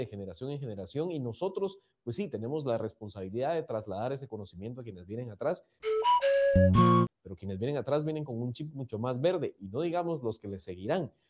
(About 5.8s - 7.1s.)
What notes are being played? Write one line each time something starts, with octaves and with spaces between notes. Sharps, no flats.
A4
B5
C#5
F#2
A#2 F3 C#6